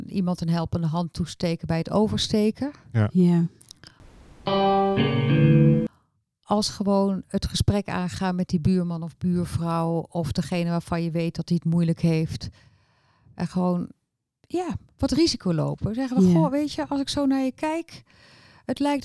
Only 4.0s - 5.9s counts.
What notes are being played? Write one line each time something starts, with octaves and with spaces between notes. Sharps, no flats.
G3 G4
A#2 C#3 A#3
D2 E3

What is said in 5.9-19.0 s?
Als gewoon het gesprek aangaan met die buurman of buurvrouw of degene waarvan je weet dat hij het moeilijk heeft. En gewoon, ja, wat risico lopen. Zeggen we, Ja. goh, weet je, als ik zo naar je kijk, het lijkt